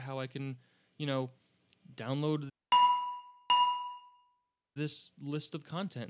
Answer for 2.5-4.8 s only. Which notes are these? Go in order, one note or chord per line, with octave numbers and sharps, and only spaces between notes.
B5
B5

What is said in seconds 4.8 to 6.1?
this list of content